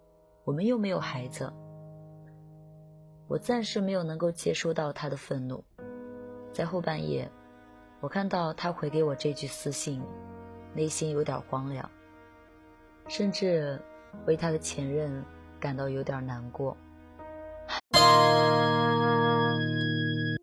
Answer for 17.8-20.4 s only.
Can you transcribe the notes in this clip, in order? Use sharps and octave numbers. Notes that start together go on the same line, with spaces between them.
A#2 D#3 A#3 F4 D#5 C6 G#6